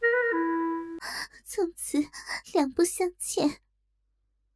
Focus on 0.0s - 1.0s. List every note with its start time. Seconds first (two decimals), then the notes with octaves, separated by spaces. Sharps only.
0.03 A#4
0.13 B4
0.23 A#4
0.33 E4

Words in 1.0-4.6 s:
从此两不相欠。”